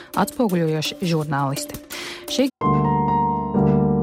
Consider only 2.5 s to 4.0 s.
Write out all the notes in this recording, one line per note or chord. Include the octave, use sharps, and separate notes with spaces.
D2 D3 G3 A#3 C6
A#5
A#5
D2 D3 G3 A#3